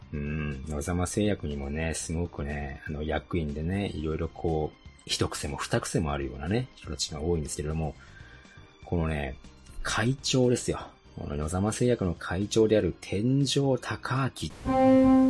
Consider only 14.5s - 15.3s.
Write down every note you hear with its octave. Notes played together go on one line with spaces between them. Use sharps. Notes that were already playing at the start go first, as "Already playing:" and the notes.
C4